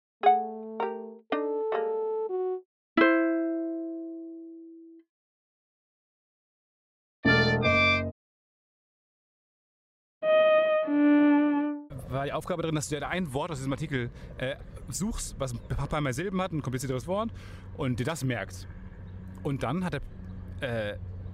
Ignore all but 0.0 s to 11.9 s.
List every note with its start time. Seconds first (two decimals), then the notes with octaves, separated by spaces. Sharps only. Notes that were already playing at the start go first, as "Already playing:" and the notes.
0.23 A3 G#4 F#5
0.80 G4 A#4
1.32 D4 D#4 A4
1.72 G3 G#3 A#3
2.29 F#4
2.97 E4 C5
7.25 E1 A3 D5 F6
7.63 F#1 C5 D#5 D6
10.25 D#5
10.87 D4